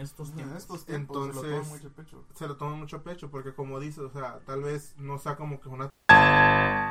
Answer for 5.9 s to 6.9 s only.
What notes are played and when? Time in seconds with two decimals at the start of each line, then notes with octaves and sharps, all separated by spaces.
6.09 G1 A5 G#6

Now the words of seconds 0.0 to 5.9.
estos en tiempos. estos tiempos se lo Entonces- toman mucho pecho. se lo toma mucho a pecho porque como dices, o sea, tal vez no sea como que una